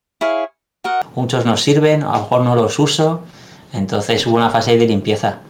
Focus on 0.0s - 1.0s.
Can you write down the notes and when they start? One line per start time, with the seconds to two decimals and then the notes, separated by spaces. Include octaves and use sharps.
0.21 E4 G#4 C#5 F5
0.84 F#4 A#4 D#5 F#5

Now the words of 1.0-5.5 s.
muchos no sirven, a lo mejor no los uso. Entonces hubo una fase de limpieza.